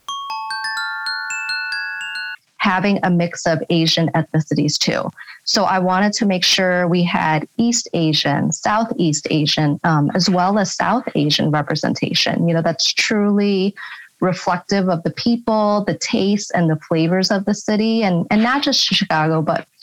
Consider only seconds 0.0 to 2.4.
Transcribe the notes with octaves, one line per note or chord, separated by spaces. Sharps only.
C#6
A5
G6
A6
F6
F#6
E7
F#6
G#6
F7
F#6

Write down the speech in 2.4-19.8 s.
having a mix of Asian ethnicities too. So I wanted to make sure we had East Asian, Southeast Asian, um, as well as South Asian representation. You know, that's truly reflective of the people, the tastes, and the flavors of the city, and, and not just Chicago, but